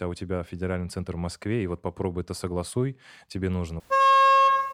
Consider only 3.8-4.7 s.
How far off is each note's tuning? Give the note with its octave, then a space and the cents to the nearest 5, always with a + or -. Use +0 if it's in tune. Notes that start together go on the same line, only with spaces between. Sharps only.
C#5 -40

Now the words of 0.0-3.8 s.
а у тебя федеральный центр в Москве, и вот попробуй это согласуй, тебе нужно.